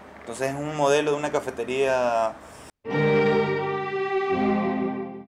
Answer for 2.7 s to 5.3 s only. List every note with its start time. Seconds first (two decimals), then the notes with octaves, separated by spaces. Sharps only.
2.88 G2 D3 G#3 G4 A#4
3.59 G4
4.30 F2 C3 F3 G#3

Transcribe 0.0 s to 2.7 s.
Entonces es un modelo de una cafetería,